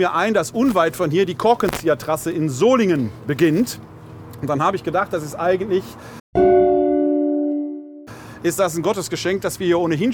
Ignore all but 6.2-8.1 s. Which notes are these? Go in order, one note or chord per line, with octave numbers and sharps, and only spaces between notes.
D4 F#4 F5